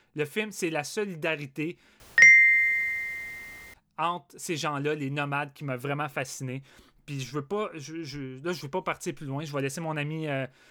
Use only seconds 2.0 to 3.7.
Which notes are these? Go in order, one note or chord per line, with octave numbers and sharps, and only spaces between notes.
A#6 C7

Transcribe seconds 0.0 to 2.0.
Le film, c'est la solidarité